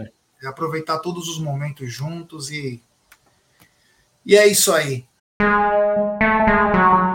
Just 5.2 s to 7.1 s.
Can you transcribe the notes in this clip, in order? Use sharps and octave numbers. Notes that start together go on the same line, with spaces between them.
G#3
A3
G#3
F#3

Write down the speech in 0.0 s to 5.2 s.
É. é aproveitar todos os momentos juntos e. E é isso aí.